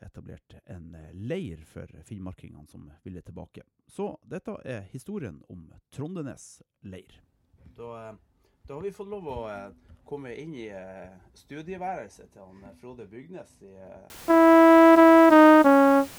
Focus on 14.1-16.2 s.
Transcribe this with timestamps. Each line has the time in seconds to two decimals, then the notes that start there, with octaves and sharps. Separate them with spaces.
14.29 E4
14.97 E4
15.31 D#4
15.64 C#4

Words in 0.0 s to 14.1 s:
etablert en eh, leir for finnmarkingene som ville tilbake. Så dette er historien om Trondenes leir. Da, eh, da har vi fått lov å komme inn i studieværelset til han Frode Bygnes i,